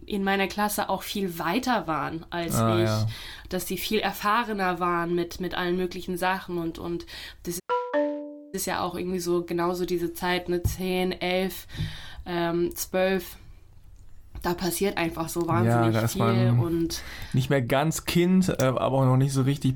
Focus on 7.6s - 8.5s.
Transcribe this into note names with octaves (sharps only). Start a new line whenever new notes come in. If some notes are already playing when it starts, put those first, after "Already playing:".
B4 B5
D4 D5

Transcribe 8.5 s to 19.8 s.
ist ja auch irgendwie so genauso diese Zeit, ne, 10, 11, ähm, 12 da passiert einfach so wahnsinnig ist viel und Nicht mehr ganz Kind, äh, aber auch noch nicht so richtig